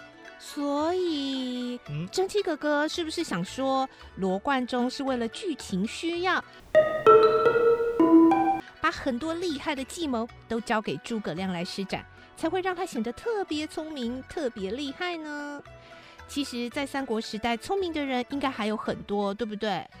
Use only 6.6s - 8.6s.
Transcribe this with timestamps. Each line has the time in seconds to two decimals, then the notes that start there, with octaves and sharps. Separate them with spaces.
6.75 D#5
7.07 A4
7.23 E6
7.46 A#4
8.00 E4
8.31 G5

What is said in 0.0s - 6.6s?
所以，嗯，蒸汽哥哥是不是想说，罗贯中是为了剧情需要，